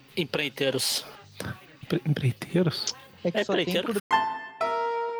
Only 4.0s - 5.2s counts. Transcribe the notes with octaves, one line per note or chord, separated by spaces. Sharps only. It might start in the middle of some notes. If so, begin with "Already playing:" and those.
A5 C6
A#4 E5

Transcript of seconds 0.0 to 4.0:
Empreiteiros. Empreiteiros? É que é só tem por